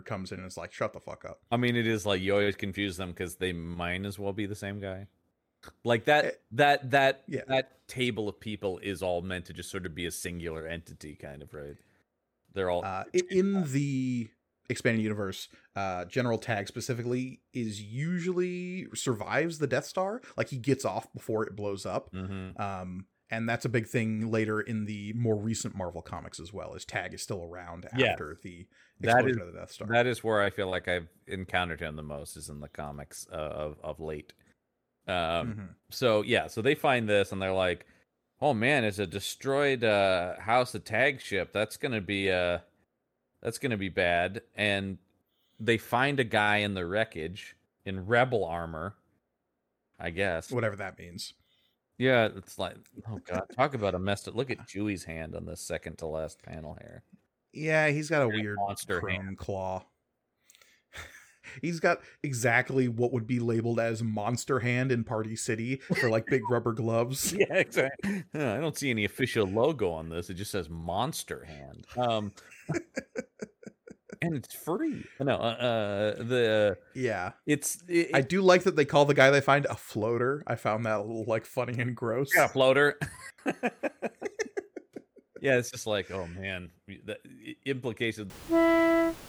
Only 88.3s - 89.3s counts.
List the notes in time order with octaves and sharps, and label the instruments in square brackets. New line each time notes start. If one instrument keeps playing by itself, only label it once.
[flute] E4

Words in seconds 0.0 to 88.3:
comes in and is like, "Shut the fuck up." I mean, it is like you always confuse them because they might as well be the same guy. Like that, eh, that, that, yeah. that table of people is all meant to just sort of be a singular entity, kind of, right? They're all uh, in the expanded universe. Uh, General Tagge specifically is usually survives the Death Star, like he gets off before it blows up. Mm-hmm. Um, and that's a big thing later in the more recent Marvel comics as well. As Tagge is still around yeah. after the explosion of the Death Star. That is where I feel like I've encountered him the most is in the comics uh, of of late. Um, mm-hmm. So yeah, so they find this and they're like, "Oh man, it's a destroyed uh, House of Tagge ship. That's gonna be uh, that's gonna be bad." And they find a guy in the wreckage in rebel armor, I guess, whatever that means. Yeah, it's like oh god, talk about a messed up. Look at Chewie's hand on the second to last panel here. Yeah, he's got a weird monster hand. claw. he's got exactly what would be labeled as monster hand in Party City for like big rubber gloves. Yeah, exactly. I don't see any official logo on this. It just says monster hand. Um and it's free. No, uh, uh the yeah, it's. It, I do like that they call the guy they find a floater. I found that a little like funny and gross. Yeah, floater. yeah, it's just like, oh man, the implication.